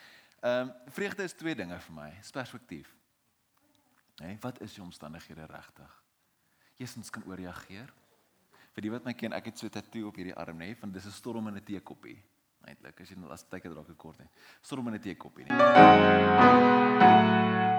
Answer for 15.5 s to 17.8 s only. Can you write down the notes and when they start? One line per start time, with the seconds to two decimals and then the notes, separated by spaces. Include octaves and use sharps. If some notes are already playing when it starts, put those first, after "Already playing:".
Already playing: B2 C#4
15.59 D5
15.75 F#2 D#3 G#3 C4 F#5
16.38 C#2 B2 G#3 B3
17.00 A2 F#3 A3 F#5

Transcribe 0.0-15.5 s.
Ehm um, vreugde is twee dinge vir my, is perspektief. Hè, nee, wat is jou omstandighede regtig? Jesus kan ooreageer. Vir die wat my ken, ek het so 'n tatoe op hierdie arm, nê, nee, van dis 'n storm in 'n teekoppie. Eintlik, as jy nou as tyd het dalk kort, nê. Storm in 'n teekoppie, nê.